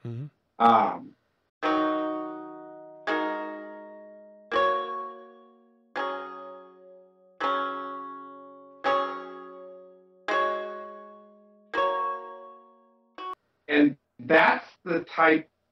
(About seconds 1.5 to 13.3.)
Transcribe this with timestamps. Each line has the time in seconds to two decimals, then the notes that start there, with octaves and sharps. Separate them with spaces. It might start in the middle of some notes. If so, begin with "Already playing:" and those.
1.63 D#3 F#3 D#4 F#4
3.07 G#3 D#4 F#4 A#4
4.51 A#3 F#4 C#5
5.96 F#3 C#4 G#4
7.40 C#3 F#3 C#4
8.84 F#3 C#4 G#4 C#5
10.28 G#3 F#4 C#5
11.74 A#3 F#4 C#5
13.18 F#4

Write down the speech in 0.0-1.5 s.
Mm-hmm. Um,